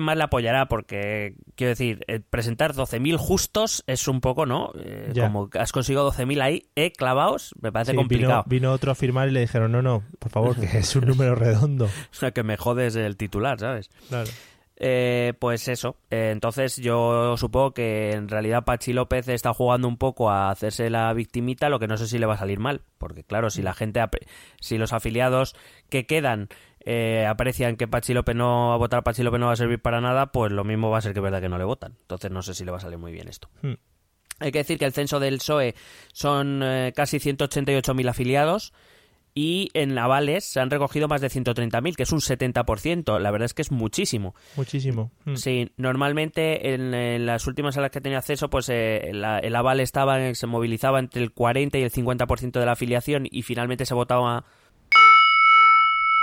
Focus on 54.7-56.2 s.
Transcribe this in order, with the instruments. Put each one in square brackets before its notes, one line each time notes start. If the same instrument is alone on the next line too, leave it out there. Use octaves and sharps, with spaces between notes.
[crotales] E6 C#7